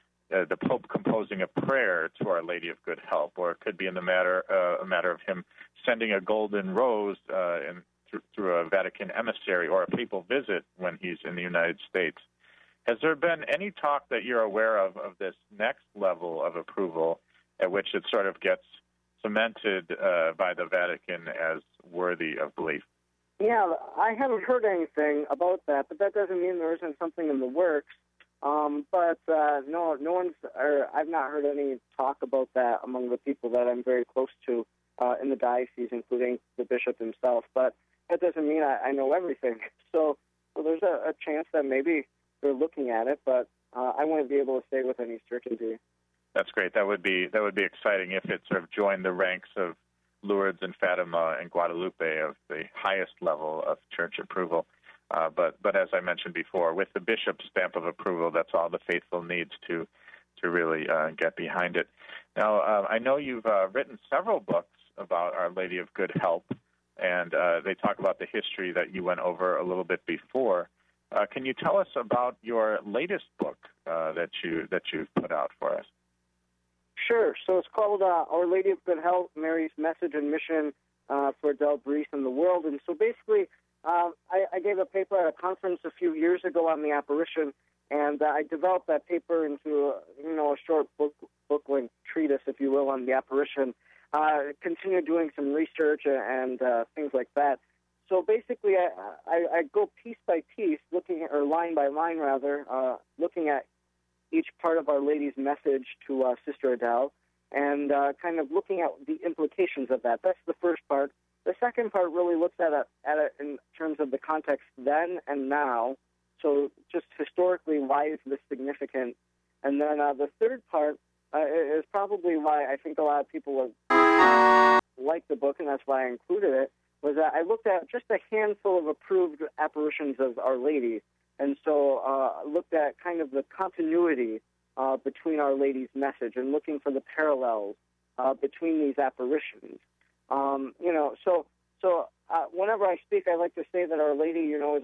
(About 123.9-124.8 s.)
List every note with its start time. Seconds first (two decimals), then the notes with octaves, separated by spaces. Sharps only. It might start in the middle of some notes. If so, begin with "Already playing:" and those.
Already playing: C4 E4 G#4
124.18 A#3 D4 F#4 A#5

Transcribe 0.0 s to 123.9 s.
uh, the Pope composing a prayer to Our Lady of Good Help, or it could be in the matter uh, a matter of him sending a golden rose uh, in, through, through a Vatican emissary or a papal visit when he's in the United States. Has there been any talk that you're aware of of this next level of approval at which it sort of gets cemented uh, by the Vatican as worthy of belief? Yeah, I haven't heard anything about that, but that doesn't mean there isn't something in the works. Um, but uh, no, no one's, or I've not heard any talk about that among the people that I'm very close to uh, in the diocese, including the bishop himself. But that doesn't mean I, I know everything. So, so there's a, a chance that maybe they're looking at it, but uh, I wouldn't be able to say with any certainty. That's great. That would be that would be exciting if it sort of joined the ranks of Lourdes and Fatima and Guadalupe of the highest level of church approval. Uh, but but as I mentioned before, with the bishop's stamp of approval, that's all the faithful needs to to really uh, get behind it. Now, uh, I know you've uh, written several books about Our Lady of Good Help, and uh, they talk about the history that you went over a little bit before. Uh, can you tell us about your latest book uh, that you that you've put out for us? Sure. So it's called uh, Our Lady of Good Help, Mary's Message and Mission uh, for Adele Brise and the World. And so basically, uh, I, I gave a paper at a conference a few years ago on the apparition, and uh, I developed that paper into, a, you know, a short book, book-length treatise, if you will, on the apparition. Uh, continue doing some research and uh, things like that. So basically, I, I, I go piece by piece, looking at, or line by line rather, uh, looking at each part of Our Lady's message to uh, Sister Adele and uh, kind of looking at the implications of that. That's the first part. The second part really looks at it, at it in terms of the context then and now. So just historically, why is this significant? And then uh, the third part uh, is probably why I think a lot of people would